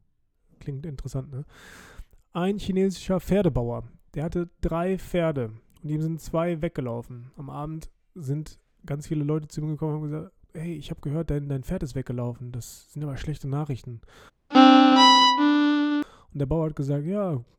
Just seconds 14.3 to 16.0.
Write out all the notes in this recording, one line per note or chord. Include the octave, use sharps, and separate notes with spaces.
C4 D4
B5
D4